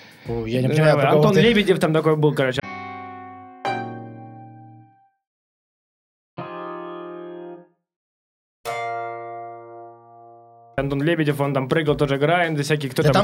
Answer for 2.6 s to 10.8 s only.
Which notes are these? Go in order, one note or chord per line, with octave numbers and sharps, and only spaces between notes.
G2 C4 F#4
A#2 C#3 F#3 D#4 G5
F3 D#4 F4 G4 G#4
A#2 F5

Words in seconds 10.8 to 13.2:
Антон Лебедев, он там прыгал тоже грайнд, всякие, кто Да там...